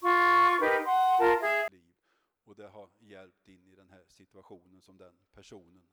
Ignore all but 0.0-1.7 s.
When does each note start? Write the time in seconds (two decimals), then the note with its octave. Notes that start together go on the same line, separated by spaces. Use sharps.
0.02 F4 C#6
0.59 D#4 G4 A#4 B4
0.85 F#5 C6
1.18 F4 A#4 A5
1.41 G#4 E5